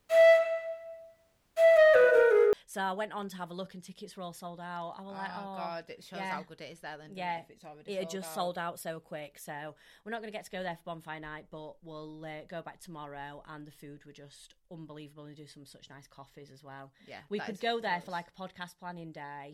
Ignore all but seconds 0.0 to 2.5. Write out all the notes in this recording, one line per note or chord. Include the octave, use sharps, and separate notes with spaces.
E5
E5
D#5
B4
A#4
G#4